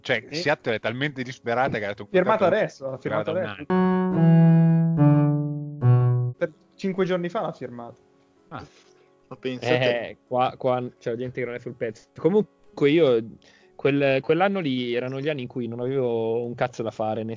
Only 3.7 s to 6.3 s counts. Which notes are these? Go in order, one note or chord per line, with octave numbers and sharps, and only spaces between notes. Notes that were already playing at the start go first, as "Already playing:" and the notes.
Already playing: F#3
E3
D3
B2